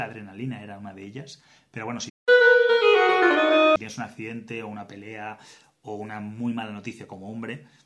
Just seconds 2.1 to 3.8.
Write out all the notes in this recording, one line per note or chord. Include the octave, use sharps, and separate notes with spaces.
B4
A#4
A#4
G#4
F#4
F#4
F4
D4
D#4
D#4